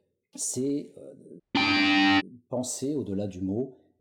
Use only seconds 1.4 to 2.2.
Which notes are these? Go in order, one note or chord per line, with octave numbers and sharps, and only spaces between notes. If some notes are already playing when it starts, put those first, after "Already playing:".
D4 G5